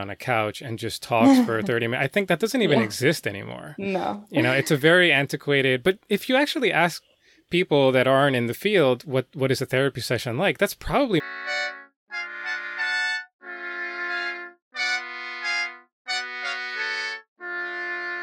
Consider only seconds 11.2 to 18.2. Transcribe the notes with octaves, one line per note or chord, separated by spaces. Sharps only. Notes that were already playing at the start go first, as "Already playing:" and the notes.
Already playing: A3 C#4 F#4
D5 F#5
G#3 D4 F4 F5 G#5
F#5 A5
F#5 A5
A3 C#4 F4
F5 G#5
B3 F4 D5 F#5
F5 G#5
B3 F#4 D5 F#5
C#5 F5
A4 C#5
A3 D4 F4